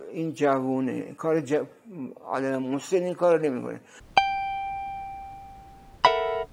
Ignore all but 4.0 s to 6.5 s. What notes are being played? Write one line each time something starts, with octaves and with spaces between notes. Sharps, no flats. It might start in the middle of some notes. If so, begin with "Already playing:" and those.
G5
A4 A#4 E5 F#5 B5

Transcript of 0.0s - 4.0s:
این جوونه کار ج... آدم مسن این کار نمی‌کنه.